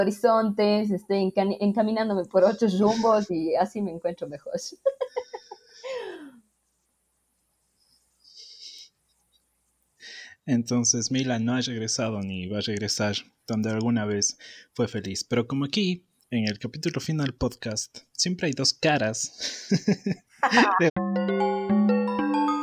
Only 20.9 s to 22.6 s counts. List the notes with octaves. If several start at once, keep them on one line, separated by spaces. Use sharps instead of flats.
G3
C5
G4
G#5
G#3
B4
B5
D4
A5
D#6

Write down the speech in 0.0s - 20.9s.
horizontes, estoy encaminándome por otros rumbos y así me encuentro mejor. Entonces Mila no ha regresado ni va a regresar donde alguna vez fue feliz. Pero como aquí, en el capítulo final podcast, siempre hay dos caras de